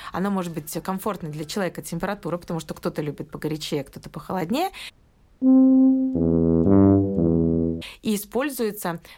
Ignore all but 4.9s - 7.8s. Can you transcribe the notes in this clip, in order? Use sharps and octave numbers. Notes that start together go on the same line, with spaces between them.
C4
E2
G2
E2